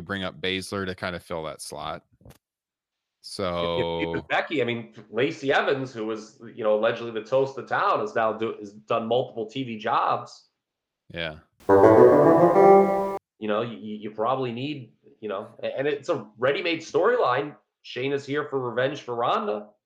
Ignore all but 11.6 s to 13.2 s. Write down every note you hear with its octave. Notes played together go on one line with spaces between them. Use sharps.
G2
A2
B2
D3
E3
F3
G3